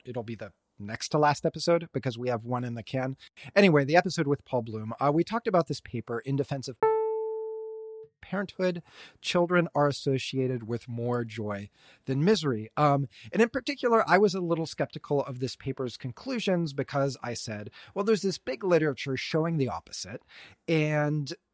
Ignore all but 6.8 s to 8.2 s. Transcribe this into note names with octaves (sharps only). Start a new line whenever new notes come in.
A4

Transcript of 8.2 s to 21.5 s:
parenthood. Children are associated with more joy than misery. Um, and in particular, I was a little skeptical of this paper's conclusions because I said, well, there's this big literature showing the opposite. And